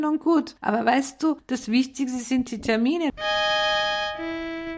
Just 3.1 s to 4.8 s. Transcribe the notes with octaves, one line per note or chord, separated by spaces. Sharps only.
D#5 G#5
E4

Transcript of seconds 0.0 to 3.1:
und gut. Aber weißt du, das Wichtigste sind die Termine,